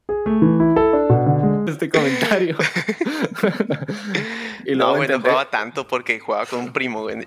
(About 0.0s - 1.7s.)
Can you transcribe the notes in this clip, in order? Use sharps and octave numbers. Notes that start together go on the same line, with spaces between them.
G#4
A3
E3
E4
A4
D4
B2
D3
G#3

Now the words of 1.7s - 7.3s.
este comentario. y no, güey, no jugaba tanto porque jugaba con un primo, güey.